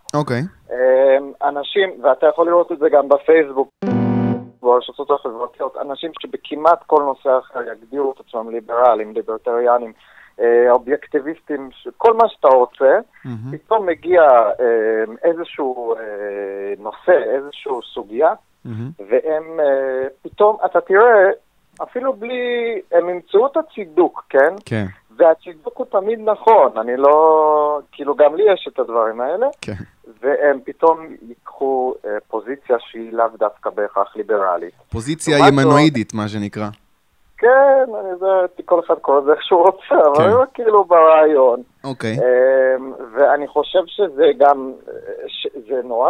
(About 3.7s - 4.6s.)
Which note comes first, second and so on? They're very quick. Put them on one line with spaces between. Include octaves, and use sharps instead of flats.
G3 B3 A#2